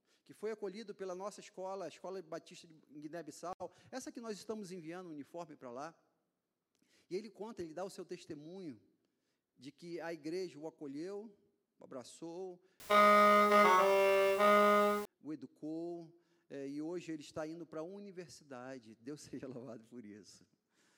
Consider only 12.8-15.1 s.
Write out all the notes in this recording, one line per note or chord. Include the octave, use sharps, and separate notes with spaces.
G#3
G#3
F#3
G3
G#3